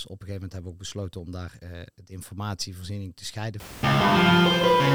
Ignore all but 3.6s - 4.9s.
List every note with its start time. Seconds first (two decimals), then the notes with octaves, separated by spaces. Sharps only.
3.84 C#2
4.01 G2
4.13 F3
4.46 C5
4.64 B4
4.80 C#3